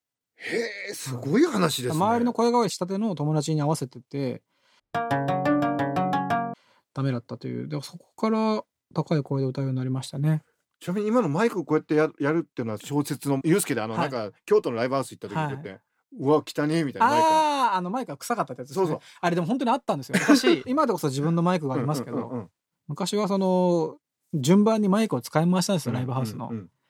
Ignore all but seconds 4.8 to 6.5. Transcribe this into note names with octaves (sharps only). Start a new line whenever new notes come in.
A#3
C#3
F#3
D4
A#3
C#3
F#3
C#4
A#3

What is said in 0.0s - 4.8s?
へえすごい話ですね周りの声変わりしたての友達に合わせてて